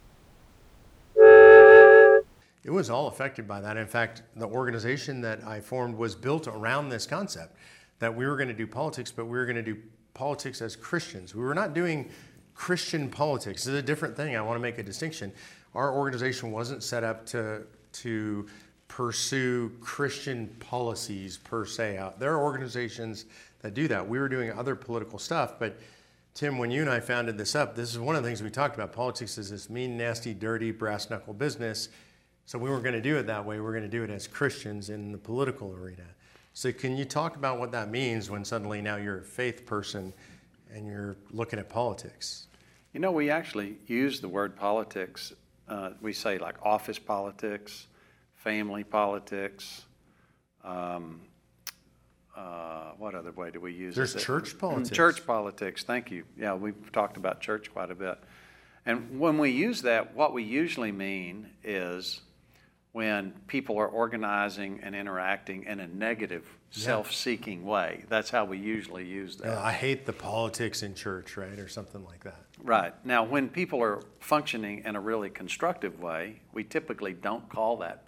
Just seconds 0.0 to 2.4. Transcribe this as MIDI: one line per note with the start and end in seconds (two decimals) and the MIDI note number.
1.15 2.13 67
1.15 2.13 69
1.15 2.13 73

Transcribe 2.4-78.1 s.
It was all affected by that. In fact, the organization that I formed was built around this concept that we were going to do politics, but we were going to do politics as Christians. We were not doing Christian politics. This is a different thing. I want to make a distinction. Our organization wasn't set up to, to pursue Christian policies per se. There are organizations that do that. We were doing other political stuff, but Tim, when you and I founded this up, this is one of the things we talked about. Politics is this mean, nasty, dirty, brass knuckle business. So we weren't going to do it that way. We we're going to do it as Christians in the political arena. So can you talk about what that means when suddenly now you're a faith person and you're looking at politics? You know, we actually use the word politics. Uh, we say like office politics, family politics. Um, uh, what other way do we use There's it? There's church mm, politics. Church politics. Thank you. Yeah, we've talked about church quite a bit. And when we use that, what we usually mean is when people are organizing and interacting in a negative, yeah. self-seeking way. That's how we usually use that. I hate the politics in church, right, or something like that. Right. Now, when people are functioning in a really constructive way, we typically don't call that